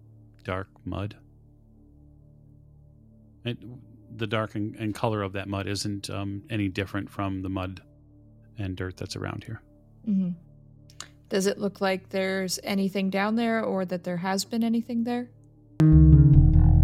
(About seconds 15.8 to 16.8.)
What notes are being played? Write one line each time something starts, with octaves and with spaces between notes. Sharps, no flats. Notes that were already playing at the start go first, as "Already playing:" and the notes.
Already playing: D#3
C#2
C#3
E1
E1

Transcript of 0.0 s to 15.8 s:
dark mud. It, the dark and, and color of that mud isn't um, any different from the mud and dirt that's around here. hmm Does it look like there's anything down there or that there has been anything there?